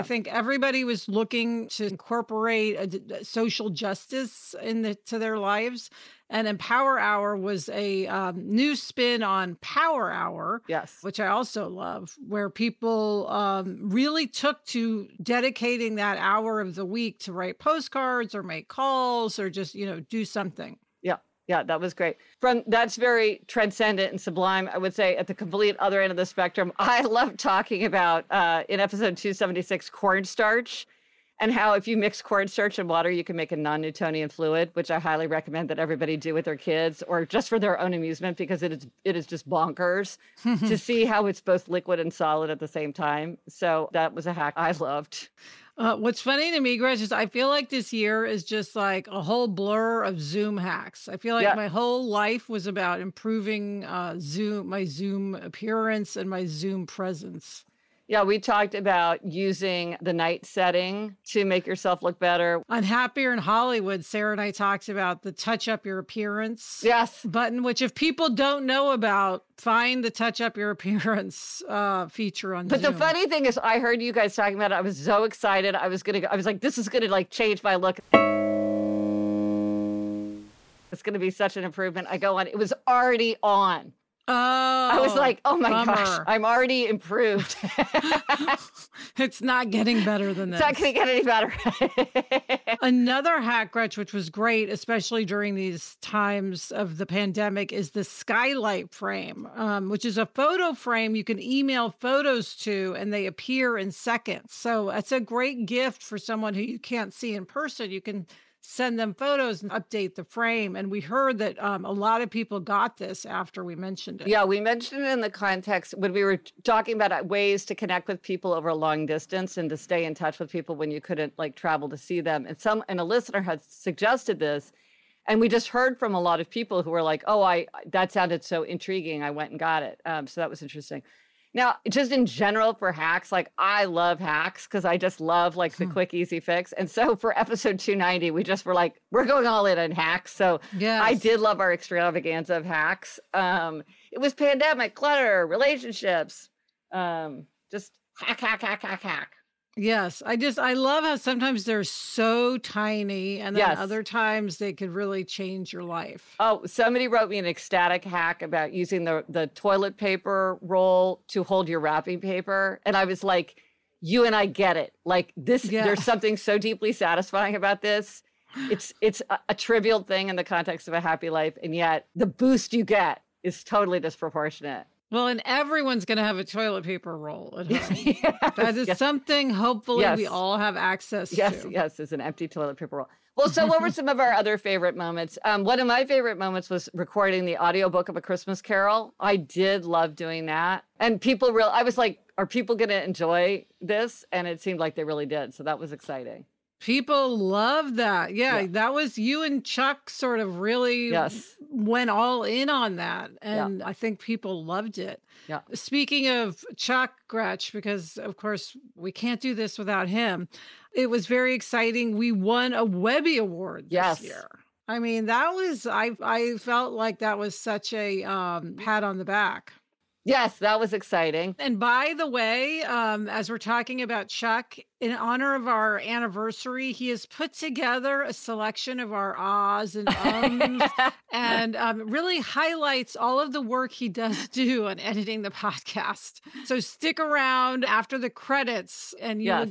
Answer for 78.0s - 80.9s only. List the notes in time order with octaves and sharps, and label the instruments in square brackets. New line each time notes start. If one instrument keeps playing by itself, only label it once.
[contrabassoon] G#2 [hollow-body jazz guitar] C#5 E5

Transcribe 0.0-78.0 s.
I think everybody was looking to incorporate a, a social justice into their lives. And Empower Hour was a um, new spin on Power Hour, yes, which I also love, where people um, really took to dedicating that hour of the week to write postcards or make calls or just you know do something. Yeah, that was great. From that's very transcendent and sublime. I would say at the complete other end of the spectrum. I love talking about uh, in episode 276 cornstarch and how if you mix cornstarch and water, you can make a non-Newtonian fluid, which I highly recommend that everybody do with their kids or just for their own amusement because it is it is just bonkers to see how it's both liquid and solid at the same time. So that was a hack I loved. Uh, what's funny to me, Gretch, is I feel like this year is just like a whole blur of Zoom hacks. I feel like yeah. my whole life was about improving uh, Zoom, my Zoom appearance and my Zoom presence. Yeah, we talked about using the night setting to make yourself look better. On Happier in Hollywood, Sarah and I talked about the touch up your appearance yes. button, which if people don't know about, find the touch up your appearance uh, feature on the But Zoom. the funny thing is I heard you guys talking about it. I was so excited. I was gonna I was like, this is gonna like change my look.